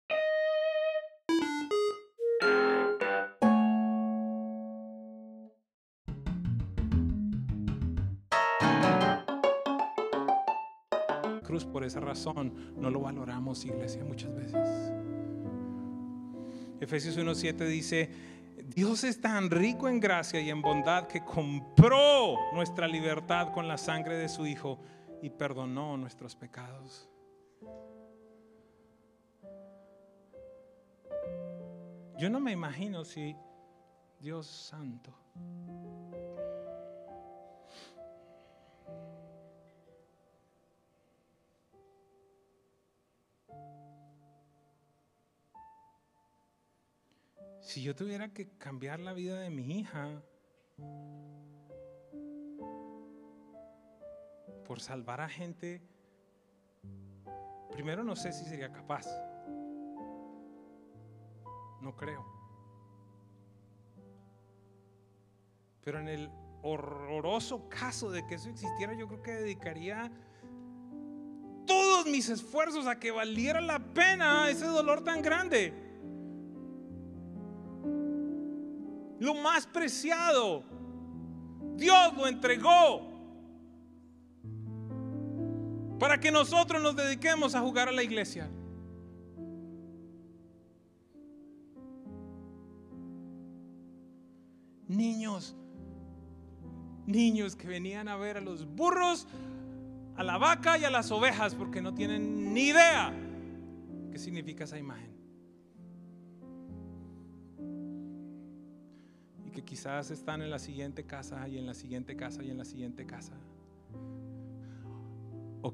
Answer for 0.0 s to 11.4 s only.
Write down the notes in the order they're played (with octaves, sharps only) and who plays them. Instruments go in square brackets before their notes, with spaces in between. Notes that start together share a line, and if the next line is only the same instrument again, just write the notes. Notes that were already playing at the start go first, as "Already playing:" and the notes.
[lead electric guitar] D#5
[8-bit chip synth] E4
D4
G#4
[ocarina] A#4
[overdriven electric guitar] C3 F3 [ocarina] G#4 [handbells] F6
[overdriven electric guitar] G2 [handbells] B4
[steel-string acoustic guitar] A3 C#5 F#5 G#5
[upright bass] C#3
F3
A#2
F#2
D2
E2
G#3
C3
G#2
C#3
E2
G2
[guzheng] A#4 C#5 D#5 E5 A5 A#5
B2 D#3 A3 A#3 C#4
D3 F#3 B3
F2 G#3 G4 C6
[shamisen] C#4
C#5
C#4
A5
A4
C#3
G5
A5
D#5
D3
A3